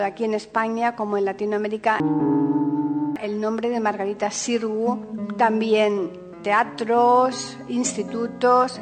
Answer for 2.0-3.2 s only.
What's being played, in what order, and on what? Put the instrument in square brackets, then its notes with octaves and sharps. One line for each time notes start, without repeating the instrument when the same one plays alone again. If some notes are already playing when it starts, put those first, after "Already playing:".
Already playing: [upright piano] D#3 [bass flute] D4
[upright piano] C#3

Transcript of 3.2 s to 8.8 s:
el nombre de Margarita Sirgu, también teatros, institutos,